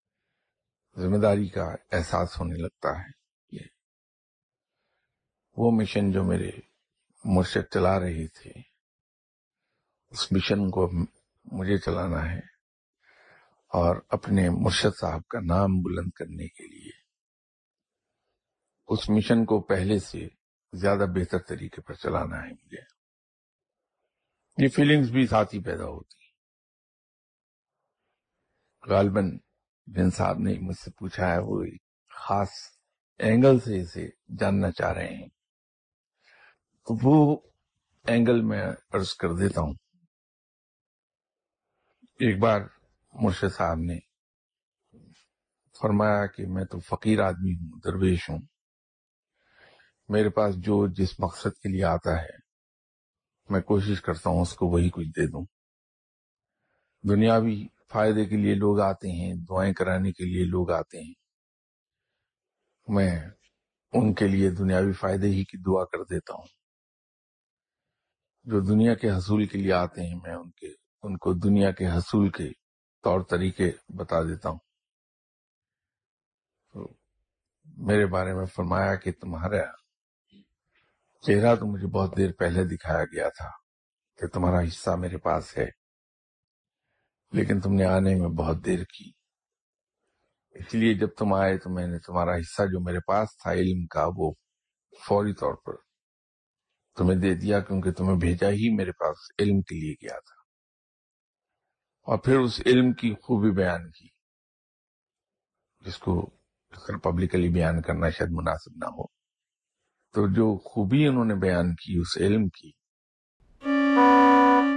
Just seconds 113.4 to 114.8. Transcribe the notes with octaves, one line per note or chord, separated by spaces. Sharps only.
C#4 D5
B3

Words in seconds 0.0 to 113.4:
ذمہ داری کا احساس ہونے لگتا ہے۔ یہ وہ مشن جو میرے مرشد چلا رہے تھے، اس مشن کو مجھے چلانا ہے۔ اور اپنے مرشد صاحب کا نام بلند کرنے کے لیے۔ اس مشن کو پہلے سے زیادہ بہتر طریقے پر چلانا ہے مجھے۔ یہ فیلنگز بھی ساتھ ہی پیدا ہوتی غالباً جن صاحب نے مجھ سے پوچھا ہے، وہ خاص اینگل سے اسے جاننا چاہ رہے ہیں۔ تو وہ اینگل میں عرض کر دیتا ہوں۔ ایک بار مرشد صاحب نے فرمایا کہ میں تو فقیر آدمی ہوں، درویش ہوں۔ میرے پاس جو جس مقصد کے لیے آتا ہے، میں کوشش کرتا ہوں اس کو وہی کچھ دے دوں۔ دنیاوی فائدے کے لیے لوگ آتے ہیں، دعائیں کرانے کے لیے لوگ آتے ہیں۔ میں ان کے لیے دنیاوی فائدے ہی کی دعا کر دیتا ہوں۔ جو دنیا کے حصول کے لیے آتے ہیں، میں ان کے، ان کو دنیا کے حصول کے طور طریقے بتا دیتا ہوں۔ تو میرے بارے میں فرمایا کہ تمہارا چہرہ تو مجھے بہت دیر پہلے دکھایا گیا تھا کہ تمہارا حصہ میرے پاس ہے، لیکن تم نے آنے میں بہت دیر کی۔ اس لیے جب تم آئے تو میں نے تمہارا حصہ جو میرے پاس تھا علم کا وہ فوری طور پر تمہیں دے دیا، کیونکہ تمہیں بھیجا ہی میرے پاس علم کے لیے گیا تھا۔ اور پھر اس علم کی خوبی بیان کی، جس کو پبلکلی بیان کرنا شاید مناسب نہ ہو۔ تو جو خوبی انہوں نے بیان کی، اس علم کی،